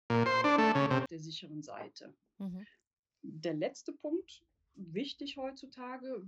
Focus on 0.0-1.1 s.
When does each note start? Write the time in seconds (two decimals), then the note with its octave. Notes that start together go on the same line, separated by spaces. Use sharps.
0.10 A#2
0.26 C5
0.44 D4
0.58 A3
0.75 C#3
0.90 C3